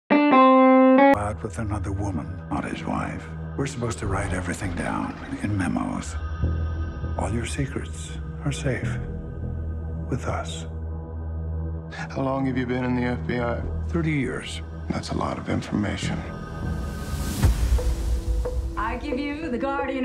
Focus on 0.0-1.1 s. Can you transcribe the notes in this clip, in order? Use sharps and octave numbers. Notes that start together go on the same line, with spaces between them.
D4
C4
C#4